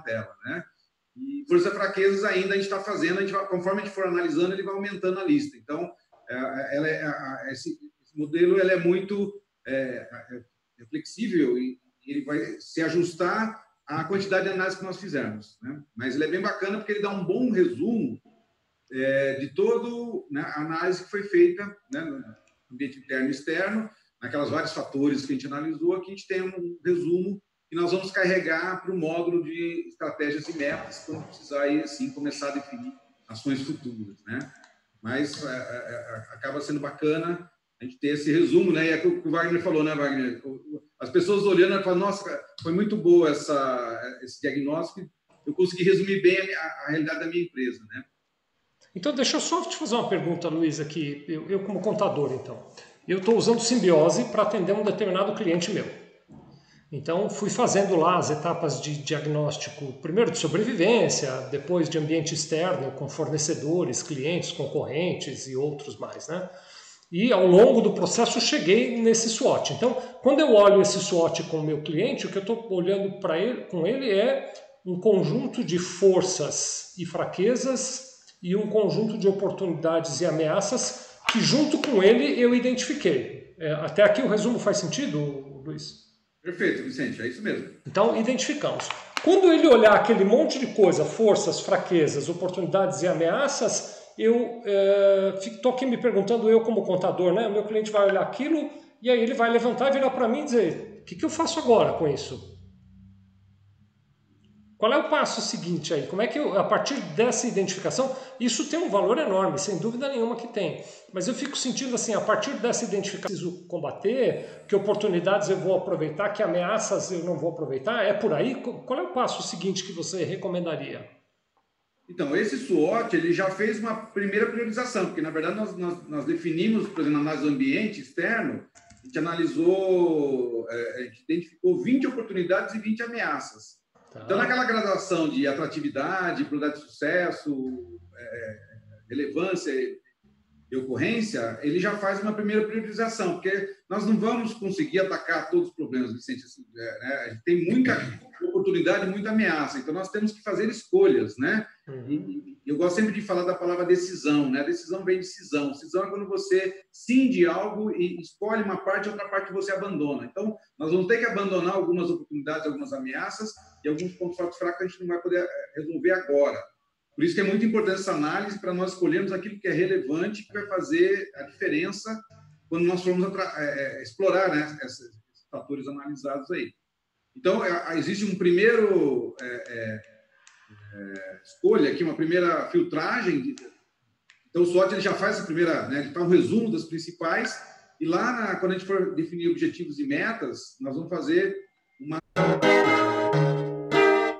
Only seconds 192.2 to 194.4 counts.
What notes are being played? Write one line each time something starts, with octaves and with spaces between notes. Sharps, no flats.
D#2 G#2 E3
G3 B3 D#4
A2 D#4 G#4
D3
A3 D#4 G4